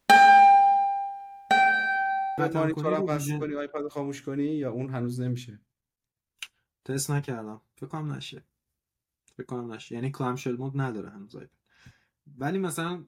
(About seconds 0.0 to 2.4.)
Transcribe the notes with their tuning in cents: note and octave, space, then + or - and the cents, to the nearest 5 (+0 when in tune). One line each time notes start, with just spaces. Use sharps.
G5 +25
G5 -15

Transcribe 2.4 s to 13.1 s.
دقت هم مانیتور کنی رو خاموش کنی یا اون هنوز نمیشه؟ تست نکردم. فکر کنم نشه. فکر کنم نشه. یعنی clamshell mode نداره هنوز آیپد ولی مثلا